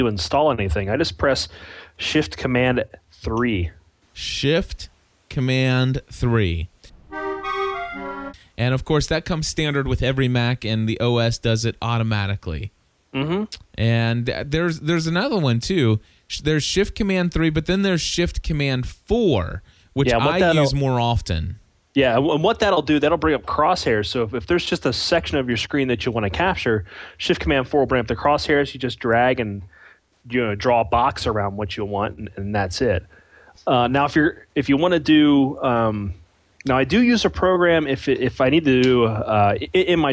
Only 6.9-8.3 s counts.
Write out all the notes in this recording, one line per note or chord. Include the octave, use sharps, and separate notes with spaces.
D#4 G4
G4 C#6 D#6
F5
G3 C#4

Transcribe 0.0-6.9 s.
to install anything. I just press Shift Command three. Shift Command three,